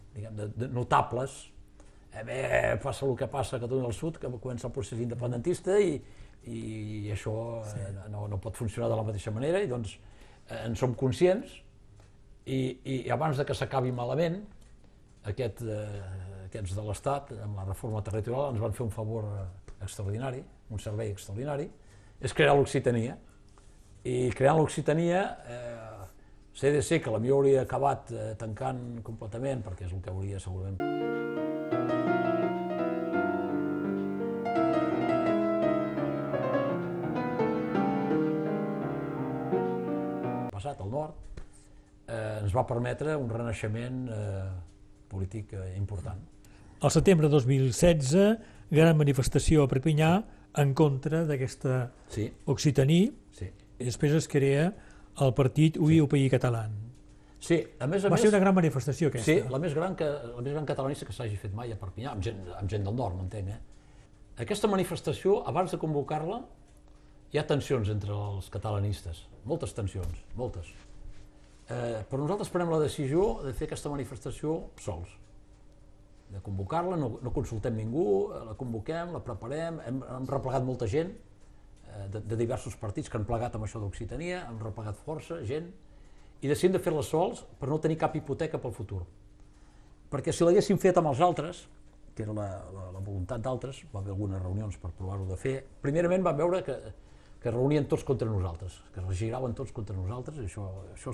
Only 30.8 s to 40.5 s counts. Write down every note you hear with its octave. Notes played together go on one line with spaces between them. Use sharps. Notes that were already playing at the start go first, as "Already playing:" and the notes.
Already playing: D3 F4 F5
A#3
D#4
B2 E4 E5
D#4 D#5
F#3 F4 F5
E4 E5
F#3 F4 F5
D#5
B3 E4 E5
G2 F4 F5
D3
G3
A#3
F5
C2 E4 E5
D#4 D#5
B2
F5
E4 E5
G#3 E4 E5
C#2 D#4 D#5
C#2 D4 D5
B2 C#5
C5
C#4 C#5
F3
D#2
B3 B4
D#2 A3 A4
C#3 G3 G4
D#3
G#3
C#2
C3
F#3 A#3 F#4
D4
B2